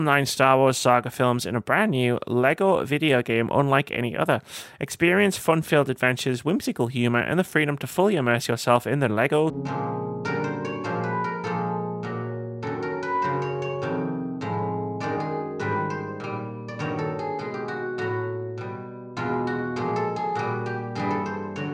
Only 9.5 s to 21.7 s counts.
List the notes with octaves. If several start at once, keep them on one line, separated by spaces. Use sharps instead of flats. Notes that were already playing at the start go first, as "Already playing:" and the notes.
Already playing: F2 C#3
A#2 F3 G#3
F#2 D3 G3 A#4
C5
C#5
A#2 F3 G#3 C5
B4
A#4
A#2 F3 G#3 A4
A#2 F#3
F#2 D#3 F#3 A4
A#4
B4
F#2 C#3 F#3 C5
C#5
C#5
F2 C3 D#3
A2 F3 G#3
F#2 D#3 G#3 D5
G#4
G#2 D#3 G3 B4
C5
A#2 G3
D5
G2 D#3 F#3 C#5
A4
G#4
B2 G#3 G#4
G4
F#4
A2 F#3 F#4
B2 G3
E2 B2 G#3 F4
F#4
A#2 F3 G#3 G#4
A4
G#4
A#2 G3 F#4
G4
G2 E3 G3 G#4
A4
C5
D3 F#3 C#5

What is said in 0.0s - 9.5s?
nine Star Wars saga films in a brand new Lego video game unlike any other. Experience fun filled adventures, whimsical humor, and the freedom to fully immerse yourself in the Lego